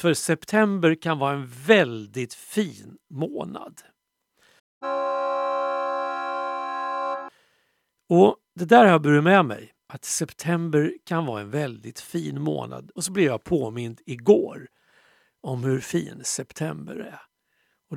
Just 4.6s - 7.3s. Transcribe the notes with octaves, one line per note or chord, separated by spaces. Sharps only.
C#4 F4 C#5 G5 E6